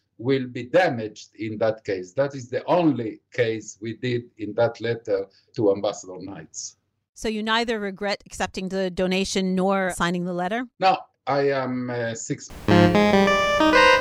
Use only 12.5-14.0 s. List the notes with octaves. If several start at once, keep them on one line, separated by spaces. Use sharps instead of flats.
G#2 F3
G#3
G3
D5
D#4
B4 C5 A#5